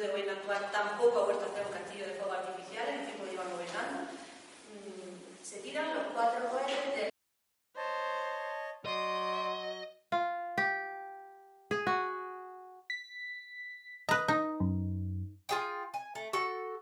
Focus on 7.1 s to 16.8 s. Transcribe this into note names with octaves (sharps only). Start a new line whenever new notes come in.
C5 C#5 D#5 A5
F#3 D5 D#5 C6 G6
F4
G4
G#4
F#4
B6
B4 D#5 A#5
D#4 D#5
F#2
F4 G#4 G5
G#5
A3
F#4 A4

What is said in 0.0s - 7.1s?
de gobierno actual tampoco ha vuelto a hacer un castillo de fuego artificial, el equipo lleva gobernando. Mm, se tiran los cuatro cohetes de